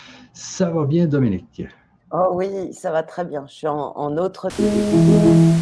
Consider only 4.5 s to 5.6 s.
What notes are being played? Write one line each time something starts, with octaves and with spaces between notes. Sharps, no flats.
G#3
G#3
E3
G#3
E3